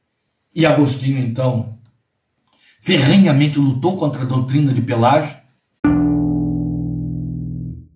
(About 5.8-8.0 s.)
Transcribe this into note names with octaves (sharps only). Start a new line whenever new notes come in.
B1 E2 D4